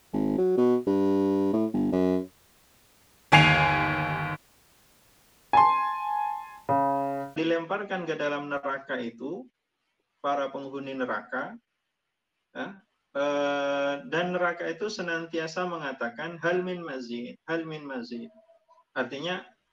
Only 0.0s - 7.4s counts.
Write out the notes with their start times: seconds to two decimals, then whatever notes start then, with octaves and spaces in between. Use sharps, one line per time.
0.13 G#1
0.38 F#3
0.57 B2
0.87 G2
1.53 A2
1.73 G1
1.92 F#2
3.32 G1 D#2 G#5 C7 F7
5.53 G#5 A5 C6
6.69 C#3